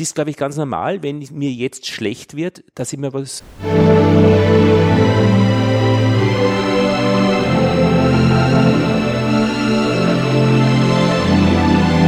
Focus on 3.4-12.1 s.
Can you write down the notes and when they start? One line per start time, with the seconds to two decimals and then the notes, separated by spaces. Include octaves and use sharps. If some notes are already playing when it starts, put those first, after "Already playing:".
3.57 G2 E3 A3 D4 A4
3.89 A4
4.20 B4
4.83 A2 G3 C4 B5
5.47 B5
6.09 B2 G3 B3 D4 C6
6.41 E6
7.35 E2 C3 F3 A3 C4
7.98 F6
8.61 B2 A3 D4 E6
8.93 E6
9.25 F6
9.56 E6
9.87 C3 F3 A3 D4 E6
10.50 C6
10.82 A5
11.13 F2 E3 G3 B3 D4 A5
11.77 C6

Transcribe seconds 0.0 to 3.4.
ist, glaube ich, ganz normal, wenn mir jetzt schlecht wird, dass ich mir was